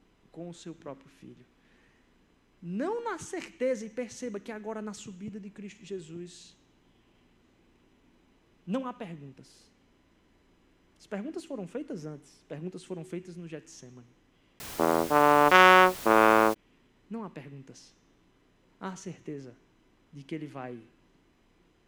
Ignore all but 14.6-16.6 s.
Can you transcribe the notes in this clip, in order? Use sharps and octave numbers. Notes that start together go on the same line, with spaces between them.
E2
D3
F#3
A2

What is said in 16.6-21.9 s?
Não há perguntas. Há certeza de que ele vai